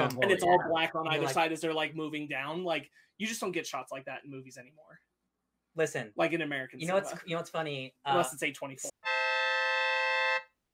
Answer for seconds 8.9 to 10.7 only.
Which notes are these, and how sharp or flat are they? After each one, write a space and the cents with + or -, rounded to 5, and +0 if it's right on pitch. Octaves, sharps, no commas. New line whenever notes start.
C5 +0 E5 -35 A5 +0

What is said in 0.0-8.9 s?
Yeah. and it's all black on You're either like- side as they're like moving down. Like you just don't get shots like that in movies anymore. Listen, Like in American you know what's you know what's funny? Uh, unless it's A twenty four.